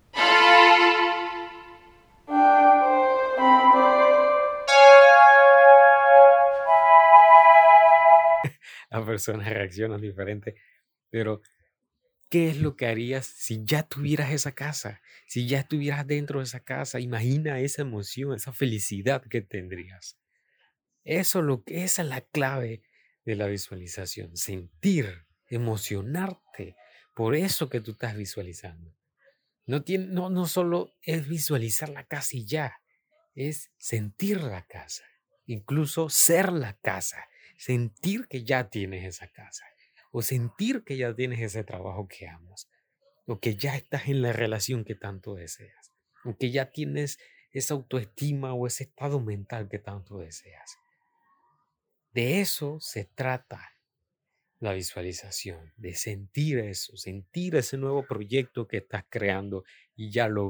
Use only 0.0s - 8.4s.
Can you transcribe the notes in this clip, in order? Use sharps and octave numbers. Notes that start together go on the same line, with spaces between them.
F4 A4 B5
D4 G5
C5
C4 B5
C5 D5
C#5 F5 G#5
E5 G#5 B5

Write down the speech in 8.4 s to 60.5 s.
Las personas reaccionan diferente. Pero, ¿qué es lo que harías si ya tuvieras esa casa? Si ya estuvieras dentro de esa casa, imagina esa emoción, esa felicidad que tendrías. Eso lo que esa es la clave de la visualización, sentir, emocionarte por eso que tú estás visualizando. No, tiene, no, no solo es visualizar la casa y ya, es sentir la casa, incluso ser la casa, sentir que ya tienes esa casa, o sentir que ya tienes ese trabajo que amas, o que ya estás en la relación que tanto deseas, o que ya tienes esa autoestima o ese estado mental que tanto deseas. De eso se trata la visualización, de sentir eso, sentir ese nuevo proyecto que estás creando y ya lo